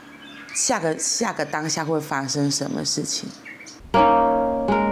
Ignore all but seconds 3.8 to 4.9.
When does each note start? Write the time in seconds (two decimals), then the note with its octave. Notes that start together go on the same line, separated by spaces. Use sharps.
3.94 A#3 C#4 D#4
4.68 G#3 A#4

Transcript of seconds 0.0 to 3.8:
下个下个当下会发生什么事情。